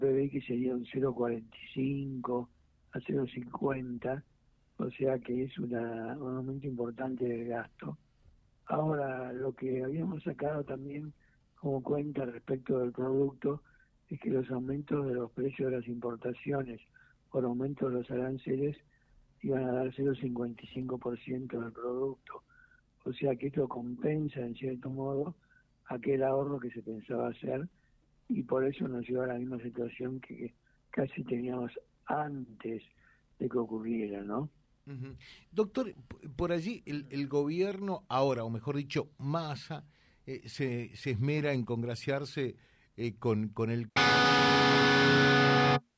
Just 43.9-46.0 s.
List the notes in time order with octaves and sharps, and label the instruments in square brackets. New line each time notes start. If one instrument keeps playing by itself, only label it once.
[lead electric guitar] C#3 B3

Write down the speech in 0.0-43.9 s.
PBI que sería un 0,45 a 0,50 o sea que es una, un aumento importante del gasto. Ahora, lo que habíamos sacado también como cuenta respecto del producto es que los aumentos de los precios de las importaciones por aumento de los aranceles iban a dar 0,55% del producto. O sea que esto compensa en cierto modo aquel ahorro que se pensaba hacer y por eso nos lleva a la misma situación que casi teníamos antes de que ocurriera, ¿no? Doctor, por allí el, gobierno ahora, o mejor dicho, Massa, eh, se, se, esmera en congraciarse eh, con, con el